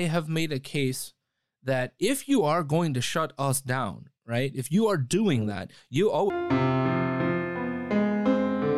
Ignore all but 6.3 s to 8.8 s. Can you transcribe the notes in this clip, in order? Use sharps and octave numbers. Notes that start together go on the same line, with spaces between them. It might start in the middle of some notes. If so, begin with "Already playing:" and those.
Already playing: F4
C3
F3
F3
B3
G#3
C4
D3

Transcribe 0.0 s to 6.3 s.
have made a case that if you are going to shut us down, right? If you are doing that, you owe